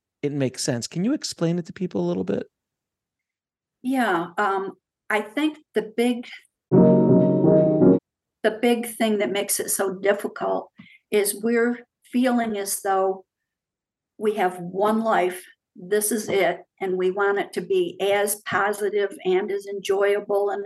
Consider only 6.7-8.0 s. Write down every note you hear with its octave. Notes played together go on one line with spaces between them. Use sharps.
C#3 F#3 A#3 D#4
C#3 F#3 D#4
D#3 F#3 D#4 G#4
A#2 F#3 A#3 C#4 F#4